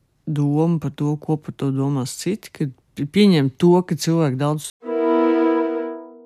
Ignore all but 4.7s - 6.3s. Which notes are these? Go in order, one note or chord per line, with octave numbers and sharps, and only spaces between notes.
B3 E4 A#4